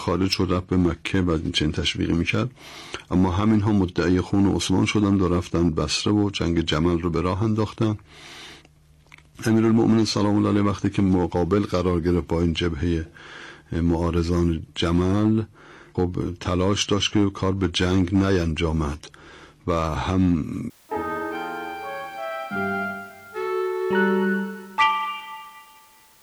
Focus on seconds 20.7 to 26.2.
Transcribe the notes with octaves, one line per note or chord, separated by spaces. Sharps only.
E2 D#4 G#4 A4
F4 G5
C#5 C#6
E5
G2 G4 F5
F#4 A4
G3 A#5 F#6
A5 D6 B6 D7 F7 G7